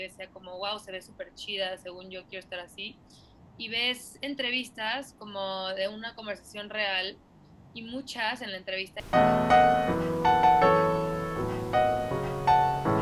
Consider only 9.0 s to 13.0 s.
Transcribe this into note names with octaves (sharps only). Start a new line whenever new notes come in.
E2 B2 A3 C#4 D#5 F#5
D#5 F#5
F#2 E3 B3
F#5 A5
F#5 A5
F#2 E3 B3 A4 C#5
A2 F#3 B3
D#5 F#5
C#3 F#3 C#4
F#5 A5
A2 E3 G#3 C#4